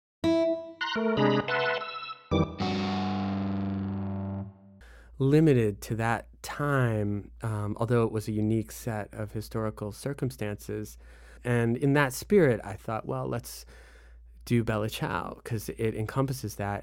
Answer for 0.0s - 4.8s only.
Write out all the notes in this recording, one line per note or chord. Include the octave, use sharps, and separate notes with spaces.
E4
A#5 C6 F#6
A3 A#4
C3 G#3 D4 G#4 A#5 B5
B4 E5 F#5 A5 C6
E6
F2 D#3 E3 G3 D6
G2 F#4